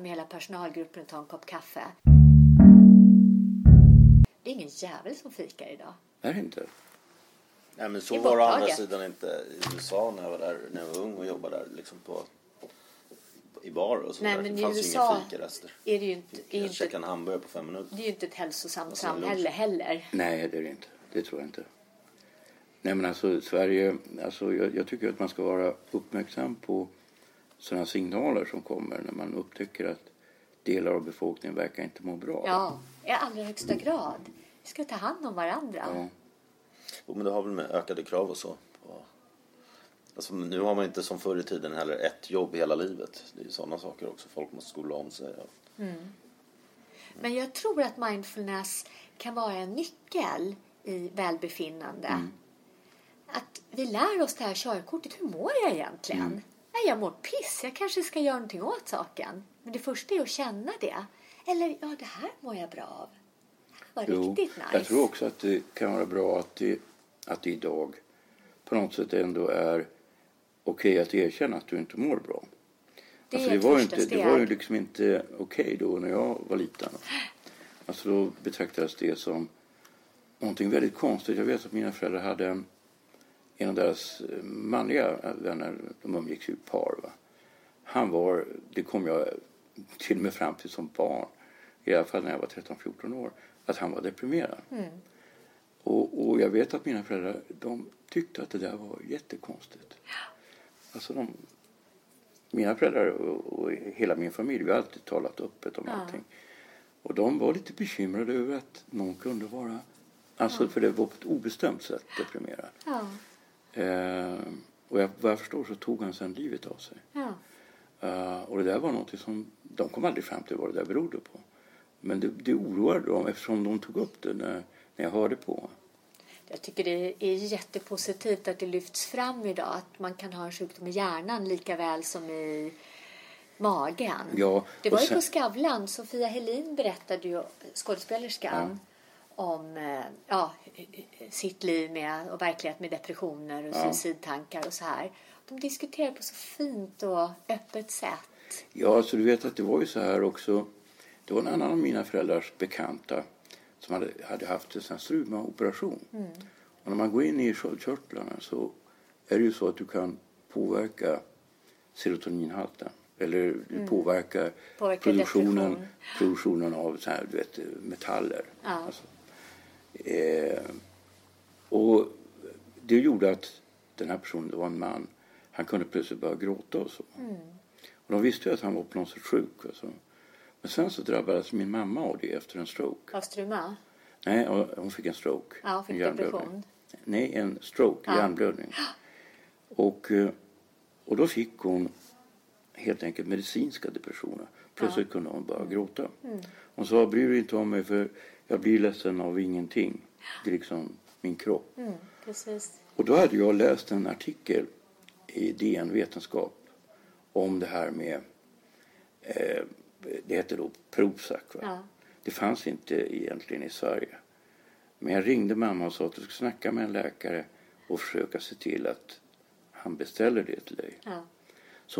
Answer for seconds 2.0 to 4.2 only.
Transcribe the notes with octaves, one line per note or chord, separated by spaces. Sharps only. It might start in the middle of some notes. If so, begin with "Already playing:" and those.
D2
G3 A#3 C#4
A1 D2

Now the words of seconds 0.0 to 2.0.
med hela personalgruppen och ta en kopp kaffe.